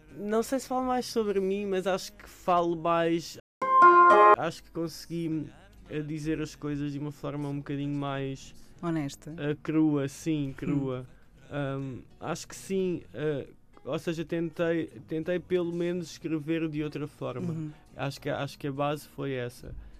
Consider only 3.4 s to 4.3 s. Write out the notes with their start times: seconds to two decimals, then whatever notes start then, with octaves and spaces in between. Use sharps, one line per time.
3.62 C5
3.82 F4
4.10 G#4 D5 D#5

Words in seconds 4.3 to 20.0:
Acho que consegui eh, dizer as coisas de uma forma um bocadinho mais Honesta. eh, crua, sim, crua. Um, acho que sim. eh, ou seja, tentei, tentei pelo menos escrever de outra forma. Uhum. Acho que, acho que a base foi essa.